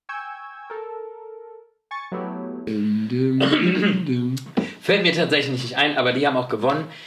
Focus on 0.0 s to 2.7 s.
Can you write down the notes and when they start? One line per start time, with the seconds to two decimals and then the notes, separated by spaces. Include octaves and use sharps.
0.09 G5 G#5 C#6 E6 G6 G#6
0.70 A4 A#4
1.91 G#5 C#6 A6
2.12 F#3 A3 B3 E4 G4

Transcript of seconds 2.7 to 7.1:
Fällt mir tatsächlich nicht ein, aber die haben auch gewonnen